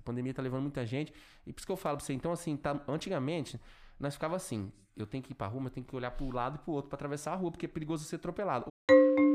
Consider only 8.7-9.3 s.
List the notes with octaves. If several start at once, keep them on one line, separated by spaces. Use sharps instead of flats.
D4 C5
D4